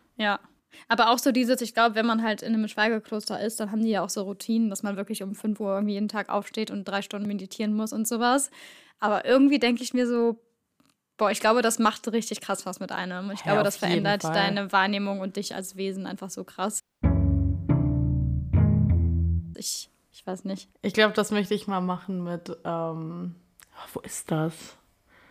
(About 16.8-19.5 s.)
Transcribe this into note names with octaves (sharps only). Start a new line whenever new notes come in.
C#2 F#2 E3 C#4
D1 C3 E3 D4
F2 A#2 D#3 G#3
E2